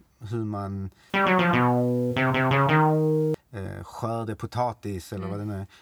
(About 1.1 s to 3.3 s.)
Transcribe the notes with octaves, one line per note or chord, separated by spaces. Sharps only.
G3
F#3
F3
B2
C3
C3
C#3
D#3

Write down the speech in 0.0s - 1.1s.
hur man